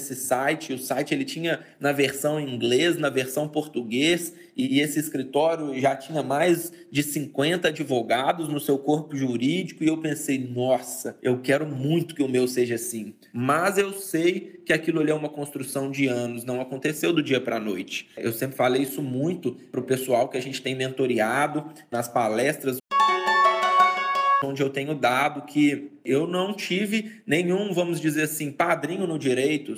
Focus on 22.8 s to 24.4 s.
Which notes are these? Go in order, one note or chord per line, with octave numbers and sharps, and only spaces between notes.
C#5
A5
F#4
C#5 A5
F#4 E5
C#5 F#5
F#4 F#5
C#5
C#5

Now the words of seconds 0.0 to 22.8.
esse site. O site ele tinha na versão inglês, na versão português, e esse escritório já tinha mais de 50 advogados no seu corpo jurídico. E eu pensei, nossa, eu quero muito que o meu seja assim. Mas eu sei que aquilo ali é uma construção de anos, não aconteceu do dia para a noite. Eu sempre falei isso muito para o pessoal que a gente tem mentoreado nas palestras